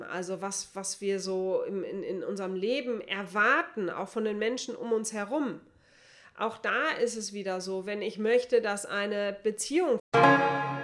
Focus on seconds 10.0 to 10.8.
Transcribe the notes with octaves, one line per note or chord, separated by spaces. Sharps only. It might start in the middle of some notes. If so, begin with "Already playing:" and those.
C#3 F3 A#3
C#4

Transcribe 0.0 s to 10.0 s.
also was, was wir so im, in, in unserem Leben erwarten, auch von den Menschen um uns herum, auch da ist es wieder so, wenn ich möchte, dass eine Beziehung